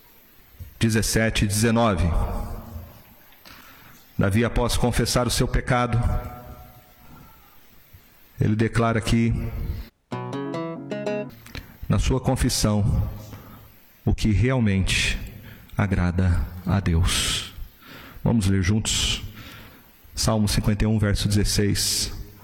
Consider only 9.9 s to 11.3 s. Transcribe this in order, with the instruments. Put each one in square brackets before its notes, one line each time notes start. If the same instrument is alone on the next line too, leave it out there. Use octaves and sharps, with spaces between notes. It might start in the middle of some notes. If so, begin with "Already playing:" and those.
[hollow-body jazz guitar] B2 [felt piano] F#3
[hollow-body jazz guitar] C#3
[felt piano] E4
[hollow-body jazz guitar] E3
[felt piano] C#3
[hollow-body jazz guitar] G#3
[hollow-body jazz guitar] G#3 [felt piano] B3